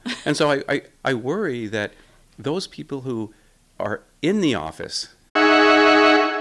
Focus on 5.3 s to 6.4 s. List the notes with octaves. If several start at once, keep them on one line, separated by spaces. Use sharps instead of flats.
D#4 G#4 E5 F#5 C#6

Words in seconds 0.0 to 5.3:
No. And so I, I, I worry that those people who are in the office,